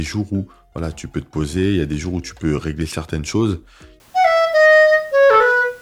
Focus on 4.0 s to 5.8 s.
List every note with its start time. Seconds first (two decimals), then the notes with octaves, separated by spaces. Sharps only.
4.15 F#5
4.24 E5
4.53 D#5
5.12 C#5
5.30 A4
5.40 B4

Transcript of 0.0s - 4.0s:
jours où voilà tu peux te poser il y a des jours où tu peux régler certaines choses